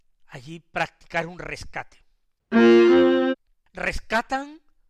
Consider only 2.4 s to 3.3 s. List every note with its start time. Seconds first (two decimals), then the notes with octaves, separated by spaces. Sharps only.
2.53 A#3 F4
2.91 C4